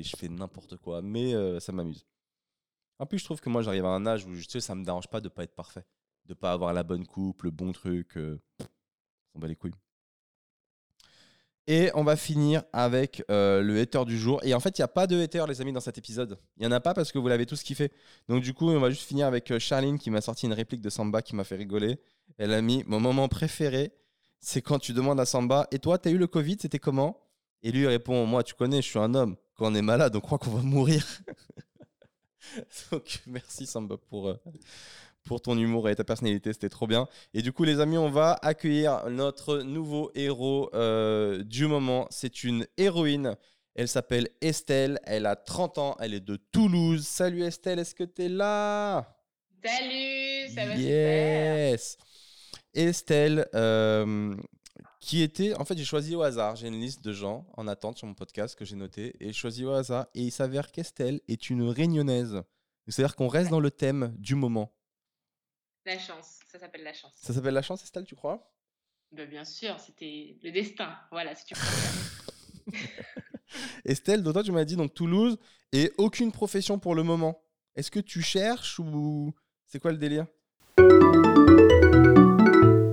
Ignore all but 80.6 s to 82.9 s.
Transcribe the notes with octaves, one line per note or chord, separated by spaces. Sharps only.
F#2 F#4
E4
E3 D4
E4
A3 A4
D4
F#2 E4
A4
E2 B4
F#4
B2 E4
F#4
F#3 D4
A3 E4
F#4
E4
A2